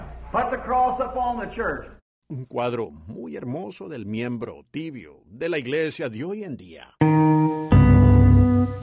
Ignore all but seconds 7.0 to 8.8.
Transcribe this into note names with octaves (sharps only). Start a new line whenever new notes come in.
D#3
C2 G2 C#3 B3